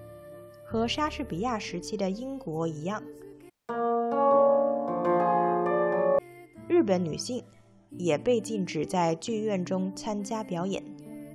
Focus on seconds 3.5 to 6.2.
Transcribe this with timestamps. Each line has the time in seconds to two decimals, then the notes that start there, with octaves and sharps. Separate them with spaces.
3.69 A#3
4.11 C#4
4.31 D3
4.88 F3
5.05 F3
5.20 G#4
5.66 D5
5.92 F#3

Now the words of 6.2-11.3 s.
日本女性也被禁止在剧院中参加表演，